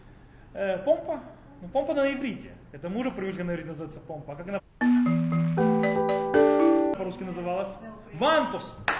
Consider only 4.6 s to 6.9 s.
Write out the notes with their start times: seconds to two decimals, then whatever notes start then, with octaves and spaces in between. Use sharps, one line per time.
4.81 B3
5.06 E3
5.32 E3
5.57 A3 G4 B4
5.83 D5
5.96 G4 B4
6.09 D5
6.34 D4 G4 A4
6.59 E4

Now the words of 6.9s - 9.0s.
по-русски называлась? Вантус,